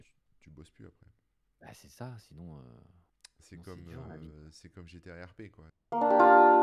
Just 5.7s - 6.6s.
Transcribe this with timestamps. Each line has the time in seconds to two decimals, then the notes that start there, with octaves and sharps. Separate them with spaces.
5.92 A#3
6.01 D4
6.10 G4
6.19 F4